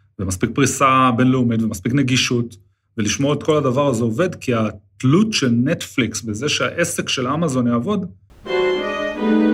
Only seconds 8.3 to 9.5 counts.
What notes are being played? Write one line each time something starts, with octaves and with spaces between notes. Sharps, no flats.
E3 G3 F#4 C5 A5 C6
G#3 D4 D#5
G3 A3 B3 D#4 G#4 B4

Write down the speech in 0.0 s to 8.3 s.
ומספיק פריסה בינלאומית, ומספיק נגישות, ולשמור את כל הדבר הזה עובד, כי התלות של נטפליקס בזה שהעסק של אמזון יעבוד,